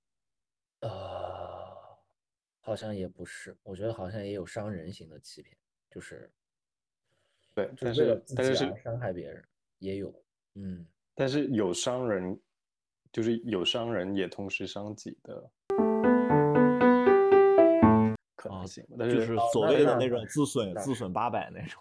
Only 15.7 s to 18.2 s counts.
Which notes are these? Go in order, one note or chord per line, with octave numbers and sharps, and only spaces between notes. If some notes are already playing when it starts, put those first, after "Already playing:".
Already playing: G4
A3
B3
D3
B3
B3
G4
G4
E4
A2